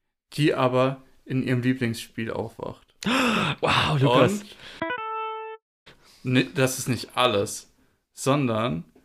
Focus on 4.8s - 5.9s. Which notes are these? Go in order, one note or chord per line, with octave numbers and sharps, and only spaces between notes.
E4
B4
A4